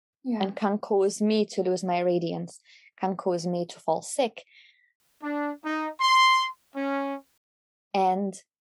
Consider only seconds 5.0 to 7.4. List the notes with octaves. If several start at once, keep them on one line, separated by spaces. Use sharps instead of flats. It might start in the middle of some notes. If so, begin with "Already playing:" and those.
D4
D#4
C6
C#4